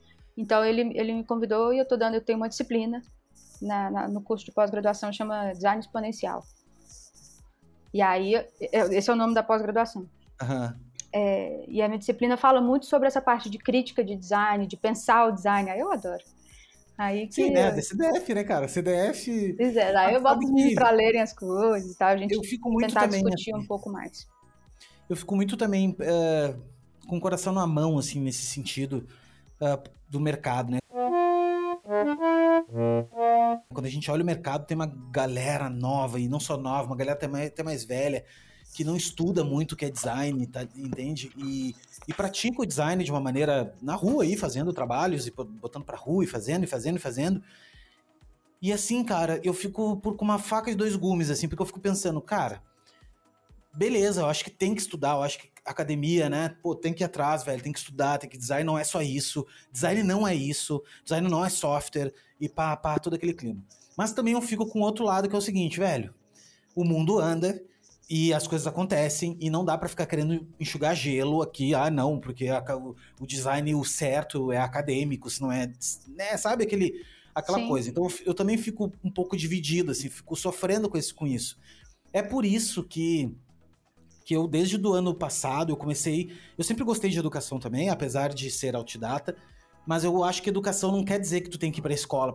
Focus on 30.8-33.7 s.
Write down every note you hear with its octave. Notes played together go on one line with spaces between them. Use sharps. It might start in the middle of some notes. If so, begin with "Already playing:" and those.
B3
F4
G#3
D4
E4
A#2
A#3